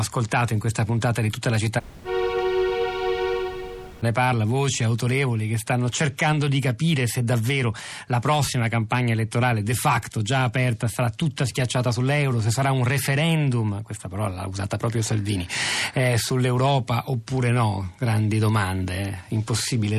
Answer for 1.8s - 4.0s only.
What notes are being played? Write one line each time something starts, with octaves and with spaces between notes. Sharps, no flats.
F#4 A#4